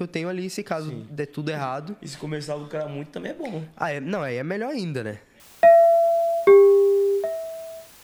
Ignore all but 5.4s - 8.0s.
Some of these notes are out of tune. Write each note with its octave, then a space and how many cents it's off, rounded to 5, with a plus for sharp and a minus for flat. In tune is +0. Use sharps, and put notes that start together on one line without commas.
E5 +35
G4 +25
E5 -15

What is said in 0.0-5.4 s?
que eu tenho ali se caso Sim. der tudo errado. E se começar a lucrar muito também é bom. Ah, é, não, aí é melhor ainda, né?